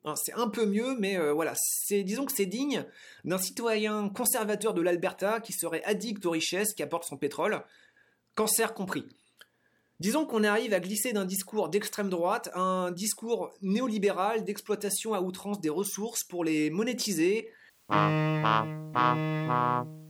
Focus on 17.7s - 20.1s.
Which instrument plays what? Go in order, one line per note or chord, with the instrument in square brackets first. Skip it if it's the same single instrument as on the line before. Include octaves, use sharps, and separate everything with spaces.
[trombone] G#2 [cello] D#3
[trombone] A2
[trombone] B2 [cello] D#3
[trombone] B2